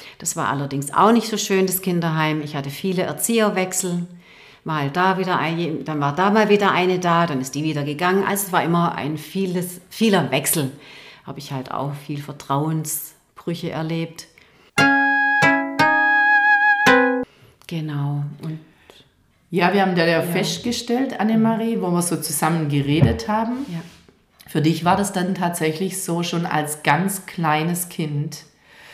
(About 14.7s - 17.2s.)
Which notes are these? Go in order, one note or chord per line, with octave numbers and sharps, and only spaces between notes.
C#4 F5 G#5
C#4 E4
D#4 G#5
C4 B4